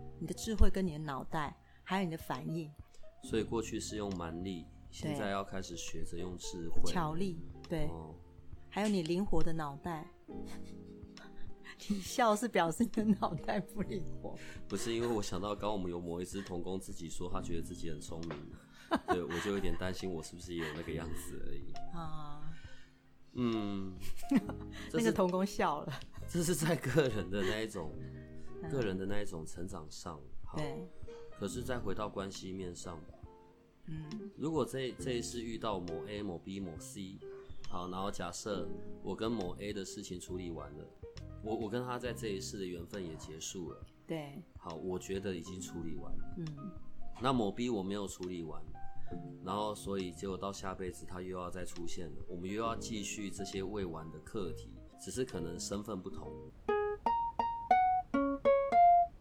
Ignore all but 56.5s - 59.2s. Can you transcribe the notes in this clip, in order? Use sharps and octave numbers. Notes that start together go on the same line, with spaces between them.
G#4
A#5
A#5
F#5
C#4
C#5
F5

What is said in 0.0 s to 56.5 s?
你的智慧跟你的脑袋，还有你的反应、所以过去是用蛮力，现在要开始学着用智慧。巧力，对，哦，还有你灵活的脑袋。你笑是表示你的脑袋不灵活。不是因为我想到刚刚我们有某一只童工自己说他觉得自己很聪明，对我就有点担心我是不是也有那个样子而已。啊，嗯，那个童工笑了。这是在个人的那一种，个人的那一种成长上。好，对，可是再回到关系面上。嗯，如果这这一次遇到某 A、某 B、某 C，好，然后假设 我跟某 A 的事情处理完了，我我跟他在这一世的缘分也结束了。对，好，我觉得已经处理完了。嗯，那某 B 我没有处理完，然后所以结果到下辈子他又要再出现了，我们又要继续这些未完的课题，只是可能身份不同。